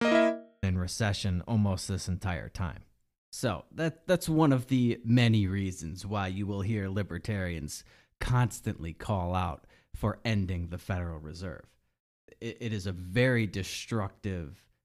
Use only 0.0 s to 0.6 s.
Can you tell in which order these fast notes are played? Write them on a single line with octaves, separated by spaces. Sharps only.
A#3 D#5 A#4 E4 E5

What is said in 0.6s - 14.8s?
in recession almost this entire time. So that that's one of the many reasons why you will hear libertarians constantly call out for ending the Federal Reserve. it, it is a very destructive